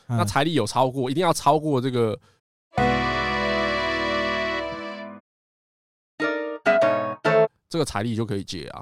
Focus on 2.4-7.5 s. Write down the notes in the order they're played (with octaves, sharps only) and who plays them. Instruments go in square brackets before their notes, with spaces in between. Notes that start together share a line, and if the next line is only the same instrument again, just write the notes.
[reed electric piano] C2 F#5 [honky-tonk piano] G#2 B3 [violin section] E4 D5 [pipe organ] F#4 E5
[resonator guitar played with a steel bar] D#4 A#4 D5
F#2 G3 B3 G#4 E5
G#2 B2 D#4 C#5
D#3 E3 A3 A4 C5 C#5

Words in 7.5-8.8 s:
这个财力就可以借啊。